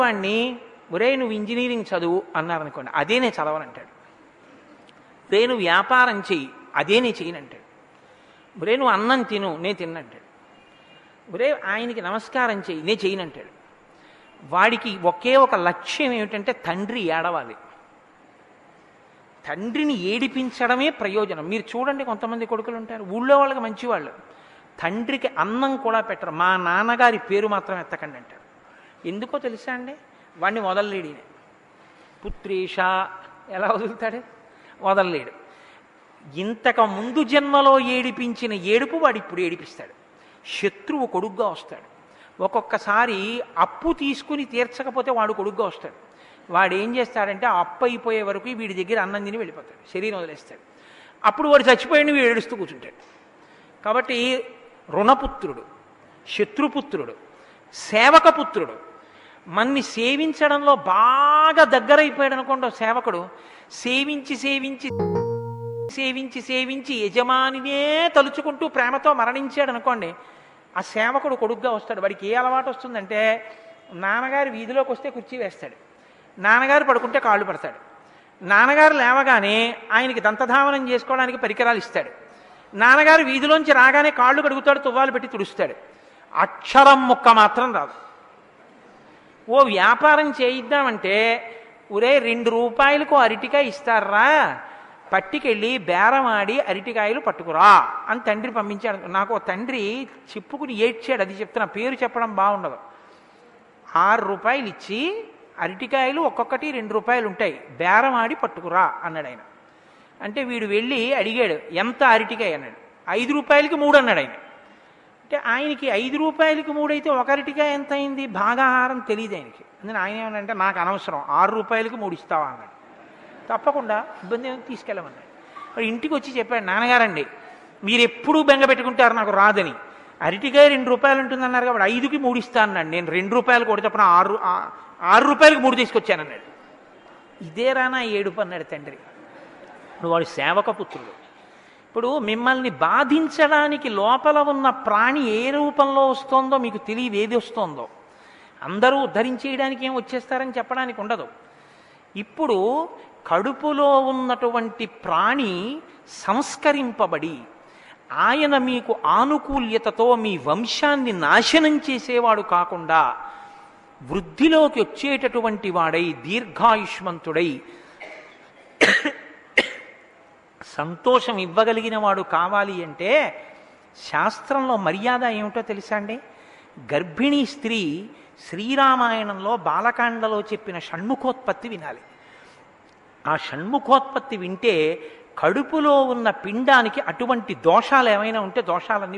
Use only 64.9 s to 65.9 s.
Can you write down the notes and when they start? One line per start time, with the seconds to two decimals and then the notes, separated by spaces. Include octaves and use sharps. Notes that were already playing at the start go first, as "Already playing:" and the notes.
Already playing: G2 A#4
64.99 F3 G#4
65.15 A#2 A#4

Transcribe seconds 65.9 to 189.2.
సేవించి సేవించి యజమానినే తలుచుకుంటూ ప్రేమతో మరణించాడు అనుకోండి ఆ సేవకుడు కొడుగ్గా వస్తాడు. వాడికి ఏ అలవాటు వస్తుందంటే నాన్నగారు వీధిలోకి వస్తే కుర్చీ వేస్తాడు. నాన్నగారు పడుకుంటే కాళ్ళు పడతాడు. నాన్నగారు లేవగానే ఆయనకి దంతధావనం చేసుకోవడానికి పరికరాలు ఇస్తాడు. నాన్నగారు వీధిలోంచి రాగానే కాళ్ళు కడుగుతాడు తువ్వాలు పెట్టి తుడుస్తాడు. అక్షరం ముక్క మాత్రం రాదు. ఓ వ్యాపారం చేయిద్దామంటే ఒరే రెండు రూపాయలకు అరటికాయ ఇస్తారా? పట్టికెళ్ళి బేరమాడి అరటికాయలు పట్టుకురా అని తండ్రి పంపించాడు. నాకు ఓ తండ్రి చెప్పుకుని ఏడ్చాడు. అది చెప్తున్నా పేరు చెప్పడం బాగుండదు. ఆరు రూపాయలు ఇచ్చి అరటికాయలు ఒక్కొక్కటి రెండు రూపాయలు ఉంటాయి. బేరమాడి పట్టుకురా అన్నాడు ఆయన. అంటే వీడు వెళ్ళి అడిగాడు ఎంత అరటికాయ? అన్నాడు. ఐదు రూపాయలకి మూడు అన్నాడు ఆయన. అంటే ఆయనకి ఐదు రూపాయలకి మూడైతే ఒక అరటికాయ ఎంత అయింది భాగాహారం తెలియదు ఆయనకి. అందుకని ఆయన ఏమనంటే నాకు అనవసరం. ఆరు రూపాయలకి మూడు ఇస్తావా? అన్నాడు. తప్పకుండా. ఇబ్బంది ఏమి తీసుకెళ్ళమన్నాడు. మరి ఇంటికి వచ్చి చెప్పాడు నాన్నగారండి మీరు ఎప్పుడూ బెంగ పెట్టుకుంటారు నాకు రాదని. అరటికాయ రెండు రూపాయలు ఉంటుందన్నారు కాబట్టి ఐదుకి మూడు ఇస్తా అన్నాడు. నేను రెండు రూపాయలు కూడా చెప్పిన ఆరు ఆరు రూపాయలకి మూడు తీసుకొచ్చానన్నాడు. ఇదే రానా? ఏడుపు? అన్నాడు తండ్రి. వాడు సేవక పుత్రుడు. ఇప్పుడు మిమ్మల్ని బాధించడానికి లోపల ఉన్న ప్రాణి ఏ రూపంలో వస్తోందో మీకు తెలియదు ఏది వస్తోందో. అందరూ ఉద్ధరించేయడానికి ఏం వచ్చేస్తారని చెప్పడానికి ఉండదు. ఇప్పుడు కడుపులో ఉన్నటువంటి ప్రాణి సంస్కరింపబడి ఆయన మీకు ఆనుకూల్యతతో మీ వంశాన్ని నాశనం చేసేవాడు కాకుండా వృద్ధిలోకి వచ్చేటటువంటి వాడై దీర్ఘాయుష్మంతుడై సంతోషం ఇవ్వగలిగిన వాడు కావాలి అంటే శాస్త్రంలో మర్యాద ఏమిటో తెలుసా అండి? గర్భిణీ స్త్రీ శ్రీరామాయణంలో బాలకాండలో చెప్పిన షణ్ముఖోత్పత్తి వినాలి. ఆ షణ్ముఖోత్పత్తి వింటే కడుపులో ఉన్న పిండానికి అటువంటి దోషాలు ఏమైనా ఉంటే దోషాలన్నీ